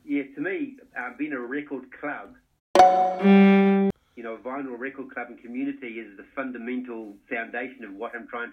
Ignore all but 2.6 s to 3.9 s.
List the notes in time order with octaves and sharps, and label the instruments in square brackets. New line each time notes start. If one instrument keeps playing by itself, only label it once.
[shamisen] F#3 F#5
[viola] G3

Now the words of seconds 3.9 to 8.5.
you know, vinyl record club and community is the fundamental foundation of what I'm trying